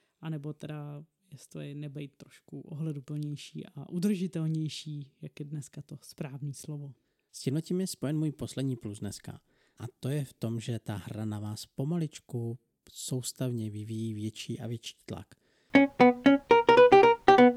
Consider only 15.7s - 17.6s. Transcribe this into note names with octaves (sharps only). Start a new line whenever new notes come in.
C#4
B3
C#4
A#4
A#4
B4
G4
A#4
G4
B3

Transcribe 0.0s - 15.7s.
anebo teda jestli nebejt trošku ohleduplnější a udržitelnější, jak je dneska to správný slovo. S tím je spojen můj poslední plus dneska. A to je v tom, že ta hra na vás pomaličku soustavně vyvíjí větší a větší tlak.